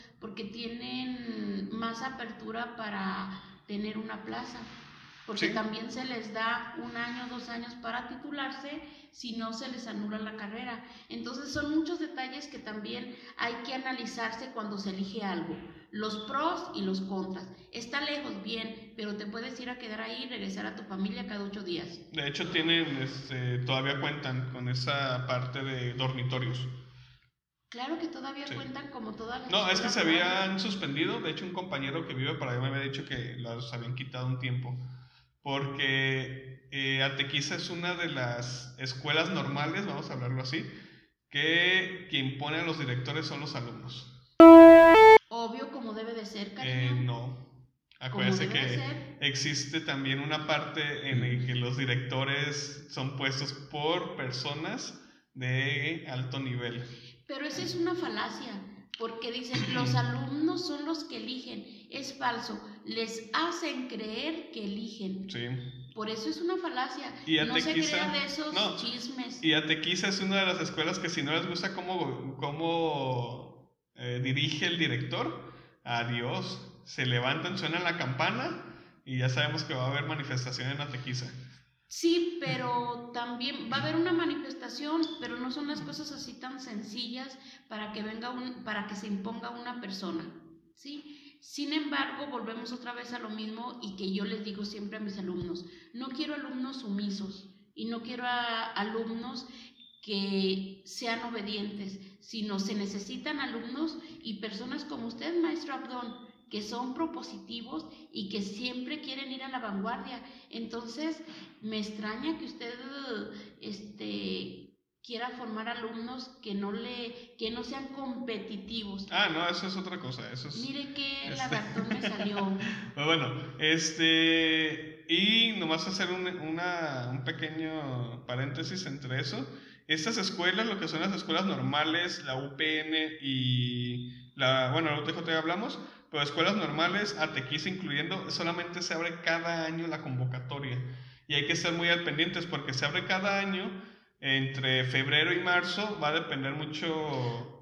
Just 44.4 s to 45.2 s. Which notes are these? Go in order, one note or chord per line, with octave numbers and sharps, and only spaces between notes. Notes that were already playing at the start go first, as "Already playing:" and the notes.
Already playing: E4
A4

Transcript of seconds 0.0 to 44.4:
porque tienen más apertura para tener una plaza porque también se les da un año, dos años para titularse, si no se les anula la carrera. Entonces son muchos detalles que también hay que analizarse cuando se elige algo, los pros y los contras. Está lejos, bien, pero te puedes ir a quedar ahí y regresar a tu familia cada ocho días. De hecho, tienen, este, todavía cuentan con esa parte de dormitorios. Claro que todavía cuentan como todas las... No, es que se habían suspendido. De hecho, un compañero que vive para allá me había dicho que los habían quitado un tiempo porque eh, Atequiza es una de las escuelas normales, vamos a hablarlo así, que quien pone a los directores son los alumnos.